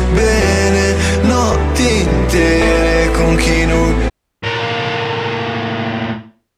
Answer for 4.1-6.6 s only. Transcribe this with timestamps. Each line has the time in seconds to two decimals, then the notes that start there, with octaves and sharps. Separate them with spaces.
4.43 A2 A#3